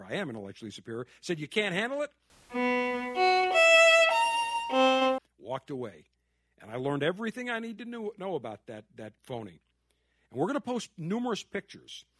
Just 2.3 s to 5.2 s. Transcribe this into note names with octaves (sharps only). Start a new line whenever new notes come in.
B3
F#4
E5
A#5
C4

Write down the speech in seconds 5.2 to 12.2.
Walked away, and I learned everything I need to know, know about that that phony. And we're going to post numerous pictures.